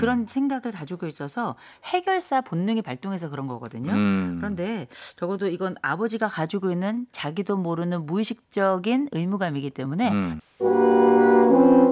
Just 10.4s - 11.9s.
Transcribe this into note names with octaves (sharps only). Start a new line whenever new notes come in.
G2 G3 A#3 F#4 B4
F3 C4 C#4 B4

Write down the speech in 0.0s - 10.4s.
그런 생각을 가지고 있어서 해결사 본능이 발동해서 그런 거거든요. 음. 그런데 적어도 이건 아버지가 가지고 있는 자기도 모르는 무의식적인 의무감이기 때문에 음.